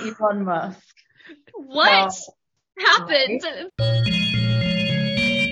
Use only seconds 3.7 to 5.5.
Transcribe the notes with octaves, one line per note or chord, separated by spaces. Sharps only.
A#2 C#5
F3 G#3
A#2
F3 G#3
C#3
G3 A#3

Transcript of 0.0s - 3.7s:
Elon Musk. What? happened right?